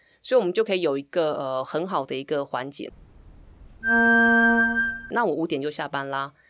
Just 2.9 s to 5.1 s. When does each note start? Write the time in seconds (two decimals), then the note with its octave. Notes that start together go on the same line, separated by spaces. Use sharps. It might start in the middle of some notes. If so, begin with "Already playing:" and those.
3.84 A#3 G6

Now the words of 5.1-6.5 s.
那我五点就下班啦。